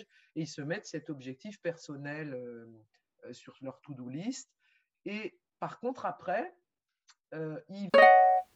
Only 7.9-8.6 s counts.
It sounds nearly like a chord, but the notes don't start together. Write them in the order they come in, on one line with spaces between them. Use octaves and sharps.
C#5 D#5 F#5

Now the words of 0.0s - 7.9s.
et ils se mettent cet objectif personnel sur leur to-do list. Et par contre, après, ils